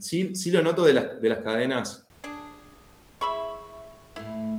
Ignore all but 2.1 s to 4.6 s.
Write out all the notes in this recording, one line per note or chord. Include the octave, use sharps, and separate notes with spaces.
D4 G#4
E4 G#4 C#5 E5 B5 C#6
A2 A3 B3 E4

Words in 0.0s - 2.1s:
Sí, sí lo noto de las, de las cadenas